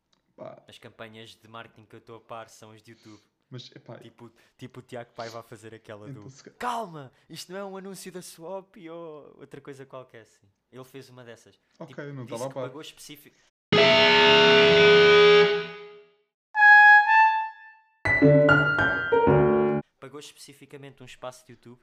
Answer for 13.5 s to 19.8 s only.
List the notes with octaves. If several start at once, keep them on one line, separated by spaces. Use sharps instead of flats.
G#4 E5
G#5
A5
B6
D3
F6
G6
A#4
D2